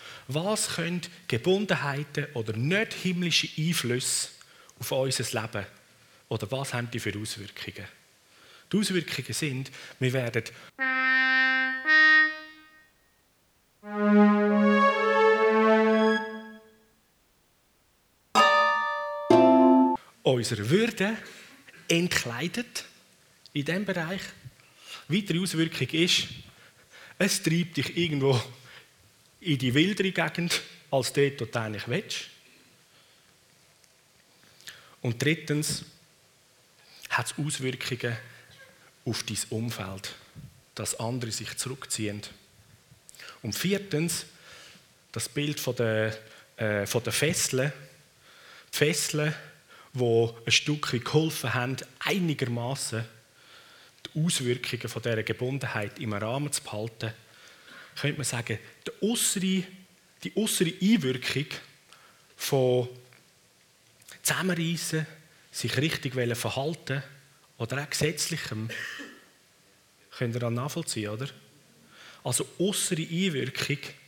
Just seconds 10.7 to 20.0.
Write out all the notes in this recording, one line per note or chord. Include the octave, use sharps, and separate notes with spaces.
C4
D#4
G#3
C#5
A4
A3
G#6
D5 A#5 D#6
C4 E4 F4 E5 A5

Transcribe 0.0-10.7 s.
Was können Gebundenheiten oder nicht himmlische Einflüsse auf unser Leben oder was haben die für Auswirkungen? Die Auswirkungen sind, wir werden